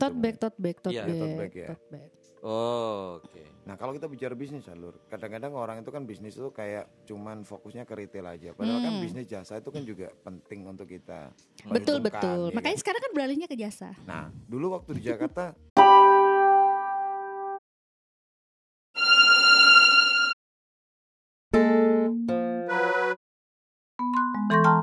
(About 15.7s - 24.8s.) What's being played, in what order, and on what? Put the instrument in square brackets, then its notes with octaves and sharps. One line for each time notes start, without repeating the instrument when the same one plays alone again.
[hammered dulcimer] G4 B5
[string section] F6
[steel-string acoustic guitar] G#3 A4 [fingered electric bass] A#3
[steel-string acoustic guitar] F3
[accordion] F#3 B4
[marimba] B3
C6 F#6
G#3
E3 A4 C6 C#6 G6 A#6
G5 A5 A#5 C6 F6